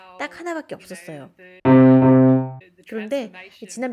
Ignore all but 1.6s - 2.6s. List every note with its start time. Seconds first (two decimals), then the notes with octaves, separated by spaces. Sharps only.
1.65 C3
2.02 C3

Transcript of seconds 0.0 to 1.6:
딱 하나밖에 없었어요.